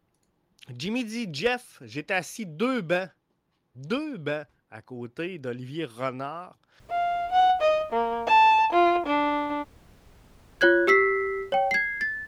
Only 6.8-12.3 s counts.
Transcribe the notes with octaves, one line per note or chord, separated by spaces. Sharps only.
F5
F#5
D#5
A#3
A5
F4
D4
F4 C#5 F#6 G#6
G4 E6 B6 C7
C#5 G5
G#6 C7
A6